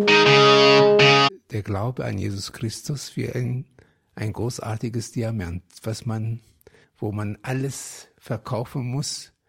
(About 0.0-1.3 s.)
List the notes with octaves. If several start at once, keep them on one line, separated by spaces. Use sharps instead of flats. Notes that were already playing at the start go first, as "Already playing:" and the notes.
Already playing: G#3
D#3
C#3
C#3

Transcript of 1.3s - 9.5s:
der Glaube an Jesus Christus wie ein, ein großartiges Diamant, was man, wo man alles verkaufen muss,